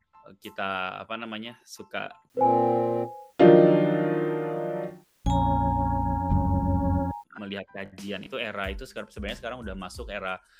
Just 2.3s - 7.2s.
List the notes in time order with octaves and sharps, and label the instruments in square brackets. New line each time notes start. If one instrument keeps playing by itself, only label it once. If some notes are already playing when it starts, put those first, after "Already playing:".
[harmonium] A#2 C4 [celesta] B4 C5 G#5
[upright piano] D#3 F3 F#3 D4 D#4 F4
[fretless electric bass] A#1 [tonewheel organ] F2 C#4 [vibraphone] G#5 A#5
[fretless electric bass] F#1 C#2 F#2